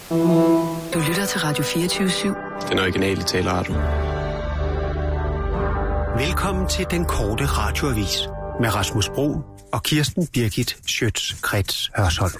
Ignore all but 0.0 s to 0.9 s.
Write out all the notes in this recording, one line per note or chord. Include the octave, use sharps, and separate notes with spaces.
E3
F3
E3